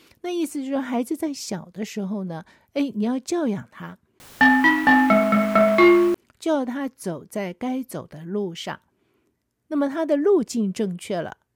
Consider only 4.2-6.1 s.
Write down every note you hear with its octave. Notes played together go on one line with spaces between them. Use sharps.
C4
D#4
C4
G#3
G#3
G#3
F4